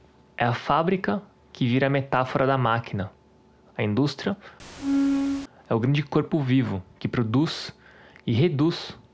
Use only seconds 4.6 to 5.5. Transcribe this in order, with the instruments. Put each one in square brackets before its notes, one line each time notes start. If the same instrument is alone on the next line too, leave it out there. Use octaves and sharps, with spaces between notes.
[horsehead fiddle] C#4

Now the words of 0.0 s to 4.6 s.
é a fábrica que vira a metáfora da máquina. A indústria